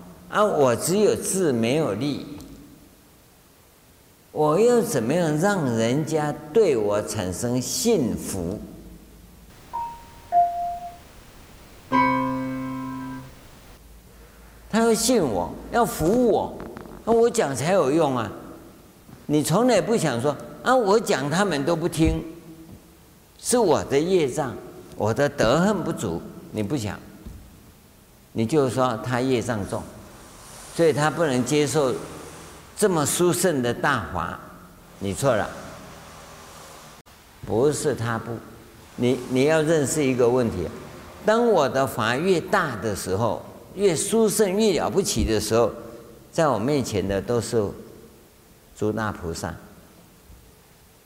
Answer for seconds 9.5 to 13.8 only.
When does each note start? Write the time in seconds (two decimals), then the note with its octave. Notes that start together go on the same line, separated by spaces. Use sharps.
9.73 A#5
10.32 F5
11.91 C3 C5 B5 C#7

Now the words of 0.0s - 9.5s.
啊，我只有智没有力，我要怎么样让人家对我产生信服？